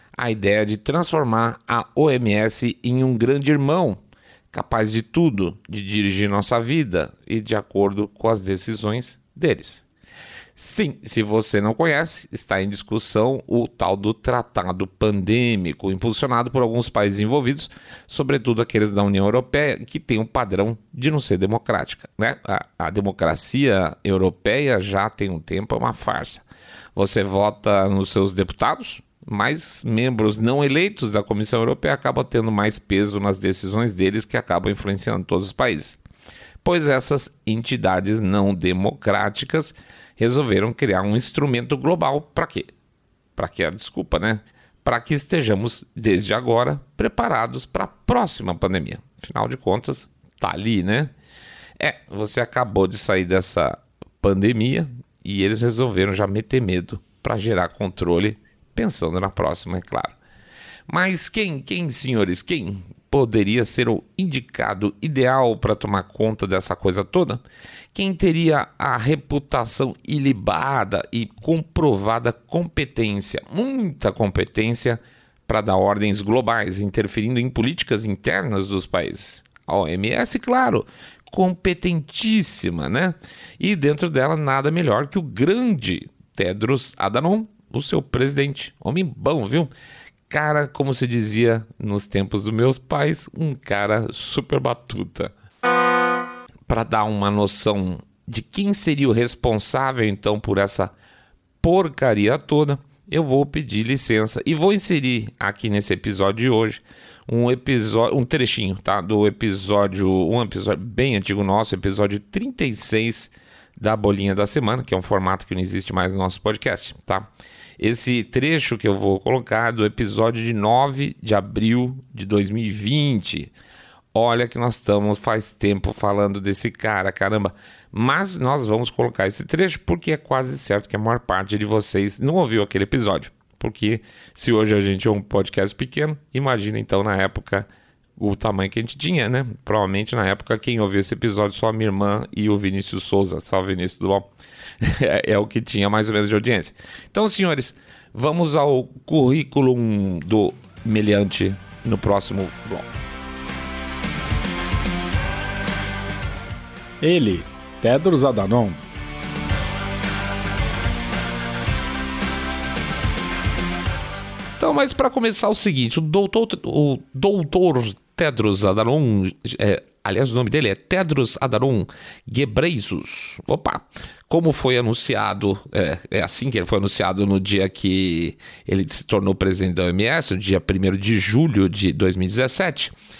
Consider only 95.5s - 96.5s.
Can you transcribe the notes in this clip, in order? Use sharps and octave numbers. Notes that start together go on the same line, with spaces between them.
F3 B3